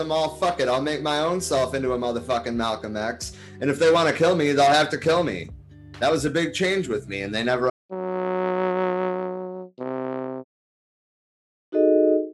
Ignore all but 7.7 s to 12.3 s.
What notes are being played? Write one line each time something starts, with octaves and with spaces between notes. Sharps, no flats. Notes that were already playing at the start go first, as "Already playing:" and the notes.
F#3
C3
D#4 F#4 G#4 A4 D#5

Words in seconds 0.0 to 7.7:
them all, fuck it, I'll make my own self into a motherfucking Malcolm X. And if they want to kill me, they'll have to kill me. That was a big change with me, and they never